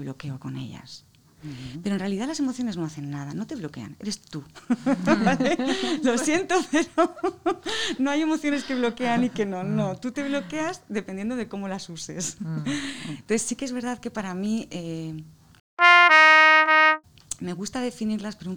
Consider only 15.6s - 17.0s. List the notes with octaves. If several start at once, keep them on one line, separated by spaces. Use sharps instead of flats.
F4
D#4
D#4